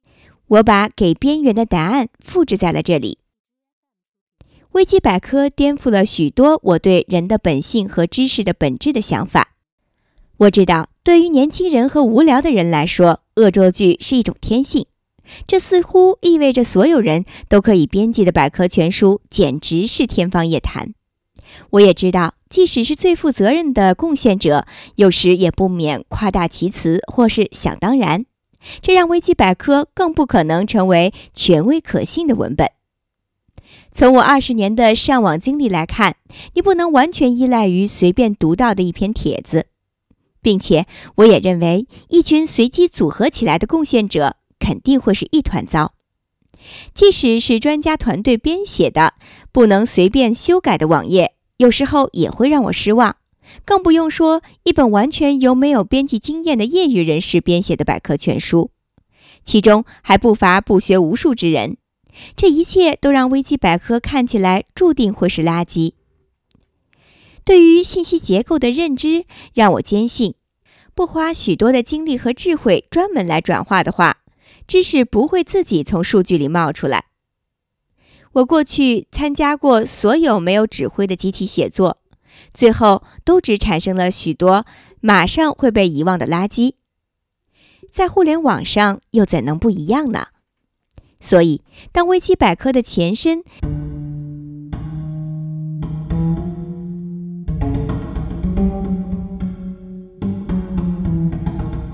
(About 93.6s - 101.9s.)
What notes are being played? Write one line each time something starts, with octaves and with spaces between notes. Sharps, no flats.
D3
D#3
D#3
E3
F3
D#3
C#3
D3
D#3
E3
D#3
E3
F#3
G3
F#3
G3
F#3
G3
F#3
F3
E3
D#3
E3
D#3
D#3